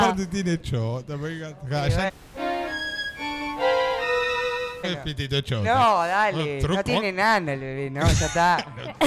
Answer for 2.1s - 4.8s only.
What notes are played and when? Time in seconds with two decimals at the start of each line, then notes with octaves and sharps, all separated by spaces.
2.36 C#4 D#4 F4
2.72 G#6
3.19 D4 C#6 D7
3.58 A#4 C5 F5 G5 G#5 B5
4.02 B4 D#6 E6 A#6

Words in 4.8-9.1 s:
es pitito chota. No, dale, Ah, no tiene nana el bebé, no, ya está.